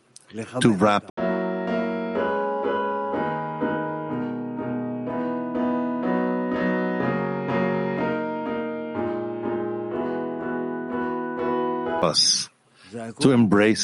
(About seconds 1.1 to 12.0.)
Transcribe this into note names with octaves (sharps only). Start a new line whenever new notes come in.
F#3 A#3 E4
F#3 A#3 E4
G#3 C#4 G#4 B4
G#3 C#4 G#4 B4
D#3 A#3 D#4 G#4 B4
D#3 A#3 D#4 G#4 B4
B2 G#3 D#4 A#4
B2 G#3 D#4 A#4
E3 B3 D#4
E3 B3 D#4
F#3 B3 D#4
F#3 B3 D#4
C#3 F#3 A#3
C#3 F#3 A#3
A#3 D#4 A#4
A#3 D#4 A#4
A#2 G#3 D#4
A#2 G#3 D#4
E3 G#3 B3 F#4
E3 G#3 B3 F#4
E3 B3 F#4 B4
E3 B3 F#4 B4
E4 G#4 B4